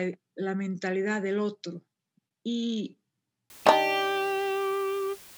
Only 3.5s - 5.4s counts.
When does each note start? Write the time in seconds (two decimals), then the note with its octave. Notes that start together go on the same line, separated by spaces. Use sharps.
3.67 D#3 D4 G4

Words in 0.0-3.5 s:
la mentalidad del otro y